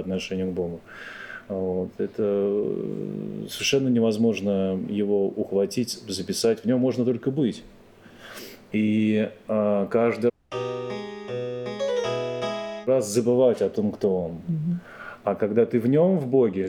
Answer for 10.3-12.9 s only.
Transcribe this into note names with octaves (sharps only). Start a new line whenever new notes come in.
B2 D#4 G4
G#3
B2
G#3
C#5
B4
A#4
B2 E4 G#4
G#3 E4 G#4